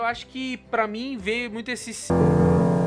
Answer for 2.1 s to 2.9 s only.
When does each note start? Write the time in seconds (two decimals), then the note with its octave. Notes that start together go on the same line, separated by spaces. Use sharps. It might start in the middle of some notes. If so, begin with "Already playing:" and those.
Already playing: F1 F2
2.20 D3
2.39 F1
2.58 F1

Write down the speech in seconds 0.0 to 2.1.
acho que pra mim veio muito esse